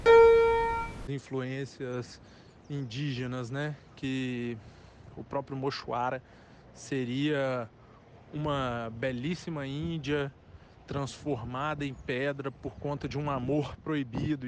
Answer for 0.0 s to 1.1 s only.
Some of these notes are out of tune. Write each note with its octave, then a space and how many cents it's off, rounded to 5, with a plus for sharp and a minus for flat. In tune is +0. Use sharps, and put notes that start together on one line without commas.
A#4 -30